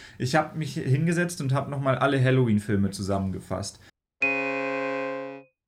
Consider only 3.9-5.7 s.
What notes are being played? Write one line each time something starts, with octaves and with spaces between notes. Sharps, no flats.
C#3 C5 D#7